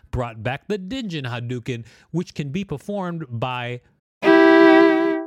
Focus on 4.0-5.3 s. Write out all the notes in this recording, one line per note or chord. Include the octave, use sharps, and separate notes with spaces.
E4 G4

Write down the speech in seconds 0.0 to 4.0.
brought back the Denjin Hadouken, which can be performed by